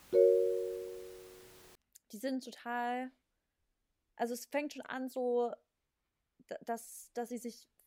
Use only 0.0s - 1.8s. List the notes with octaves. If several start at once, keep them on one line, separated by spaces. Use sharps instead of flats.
F#4 A#4 C#5